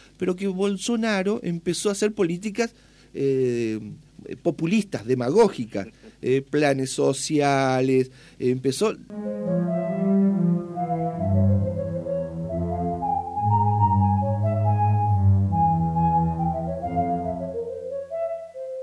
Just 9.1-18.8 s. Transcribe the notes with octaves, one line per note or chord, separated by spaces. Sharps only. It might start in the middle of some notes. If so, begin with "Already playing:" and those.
Already playing: G#3
C5
F3 C#5
E5
G3
F3
E3 F5
G2 E5
C#5
C5
E2 C5
C#5
C5
C#5
F2 E5
F5
G#5
G5
G#2 G#5
A#5
G#5
G2 A#5
G#5
G#2 C#5
E5
G#5
G2
E2 G#5
G#5
G5
E5
C#5
F2 F5
E5
C#5
A#4
C5
C#5
E5
C5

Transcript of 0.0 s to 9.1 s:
Pero que Bolsonaro empezó a hacer políticas eh, populistas, demagógicas, eh, planes sociales, empezó